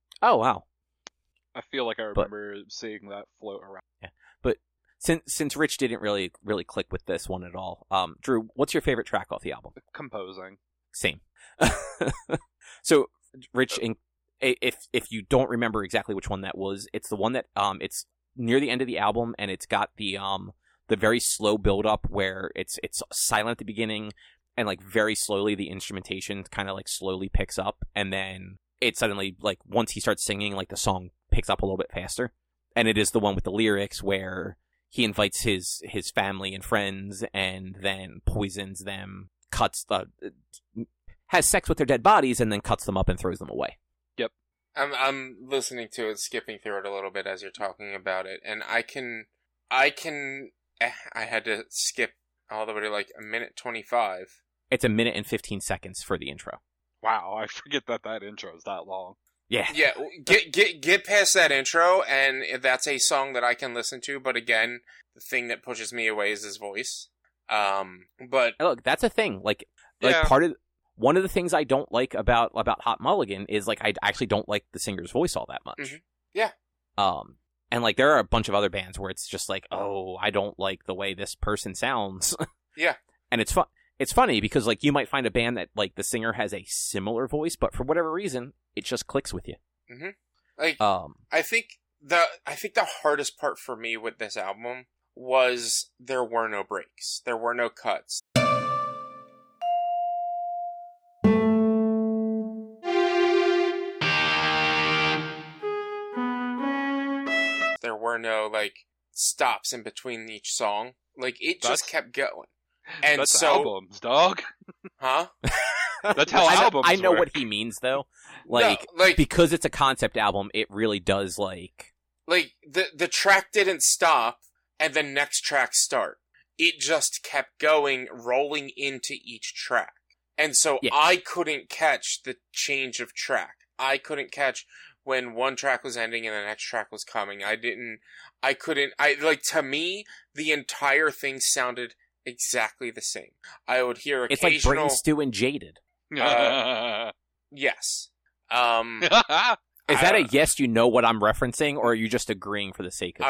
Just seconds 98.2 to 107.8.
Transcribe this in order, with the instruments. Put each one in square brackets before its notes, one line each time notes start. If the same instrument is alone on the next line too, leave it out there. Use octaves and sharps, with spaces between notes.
[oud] D5
[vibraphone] F5
[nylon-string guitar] A3
[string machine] F4 G4
[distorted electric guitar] D#3 G4
[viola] G#4
B3
C#4
E5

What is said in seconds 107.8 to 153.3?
There were no like stops in between each song. Like it just kept going. And That's so albums, dog. huh? That's how I know, albums I know work. what he means though. Like no, like because it's a concept album, it really does like like the the track didn't stop and the next track start. It just kept going, rolling into each track. And so Yeah. I couldn't catch the change of track. I couldn't catch when one track was ending and the next track was coming. I didn't, I couldn't, I, like, to me, the entire thing sounded exactly the same. I would hear it's like occasional, Brain Stew and Jaded. yes. Um, Is that a yes? You know what I'm referencing, or are you just agreeing for the sake of it?